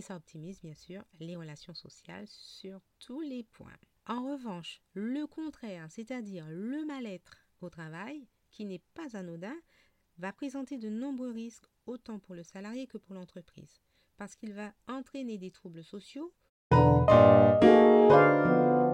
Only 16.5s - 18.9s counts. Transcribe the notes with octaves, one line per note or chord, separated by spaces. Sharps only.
E2 B2 D3 B4 A#5
G2 A#2 D5 D#5 C6
A#3 D#4 F#4 G#4 A4
D3 B4 C5 D5 F5
F3 B3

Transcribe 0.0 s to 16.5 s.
ça optimise bien sûr les relations sociales sur tous les points. En revanche, le contraire, c'est-à-dire le mal-être au travail, qui n'est pas anodin, va présenter de nombreux risques autant pour le salarié que pour l'entreprise parce qu'il va entraîner des troubles sociaux,